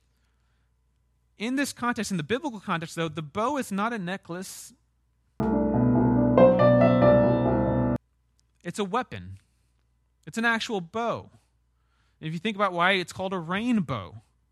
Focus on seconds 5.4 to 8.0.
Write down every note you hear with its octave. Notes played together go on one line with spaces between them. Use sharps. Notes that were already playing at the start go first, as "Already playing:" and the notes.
Already playing: C2 A3
D4
B2
C2
D4
F#3 C5
B2 D5
F#3 E5
C2 D5
C2
C2
B2